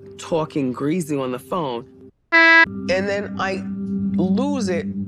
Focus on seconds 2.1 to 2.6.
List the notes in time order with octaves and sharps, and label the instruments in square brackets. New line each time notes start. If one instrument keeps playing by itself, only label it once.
[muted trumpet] E4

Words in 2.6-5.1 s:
And then I lose it